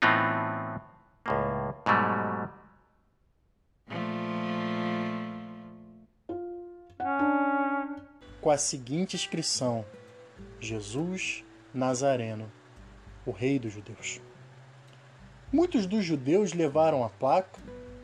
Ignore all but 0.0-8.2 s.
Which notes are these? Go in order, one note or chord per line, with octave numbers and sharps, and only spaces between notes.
A2 E3 B3 C4 D#4 F4
C#2 A2 A#3
G#2 B2 F#3 G3 A3
A#2 F3 A3
F4
C#4 F#5
D4